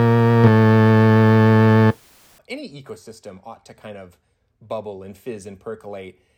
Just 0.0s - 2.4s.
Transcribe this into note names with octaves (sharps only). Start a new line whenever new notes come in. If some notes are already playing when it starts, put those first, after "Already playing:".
Already playing: A#2
A2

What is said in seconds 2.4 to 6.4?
any ecosystem ought to kind of bubble and fizz and percolate.